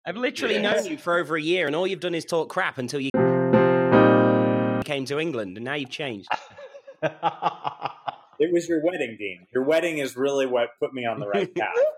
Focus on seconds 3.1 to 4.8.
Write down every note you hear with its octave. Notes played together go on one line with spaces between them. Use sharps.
C3 F3 C4
C3 F3 C4
A#2 G3 C4 D#4